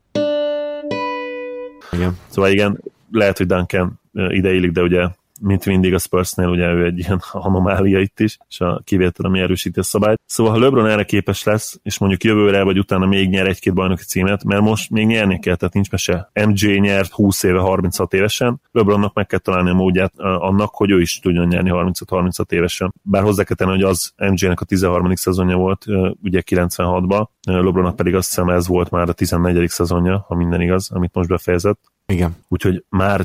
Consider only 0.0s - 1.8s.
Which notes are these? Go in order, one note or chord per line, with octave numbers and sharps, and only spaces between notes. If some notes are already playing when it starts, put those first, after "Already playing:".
D4
B4